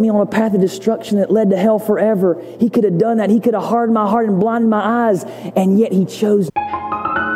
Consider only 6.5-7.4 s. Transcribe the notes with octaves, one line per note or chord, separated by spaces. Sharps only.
G#5
C6
D#6
E6
F#6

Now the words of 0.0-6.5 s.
me on a path of destruction that led to hell forever. He could have done that. He could have hardened my heart and blinded my eyes, and yet He chose